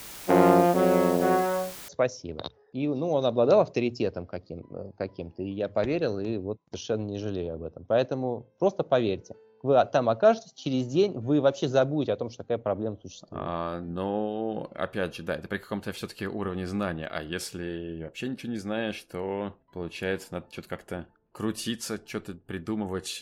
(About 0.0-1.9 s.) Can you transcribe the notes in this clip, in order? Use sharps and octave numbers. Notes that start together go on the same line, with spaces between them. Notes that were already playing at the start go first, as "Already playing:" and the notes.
F#2 F3
F2 F#3
F#3